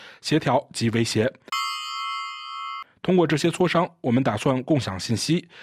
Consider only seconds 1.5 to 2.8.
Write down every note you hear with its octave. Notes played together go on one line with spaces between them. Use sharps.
C#6 D#6 E6 C7 G7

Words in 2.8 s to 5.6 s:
通过这些磋商，我们打算共享信息，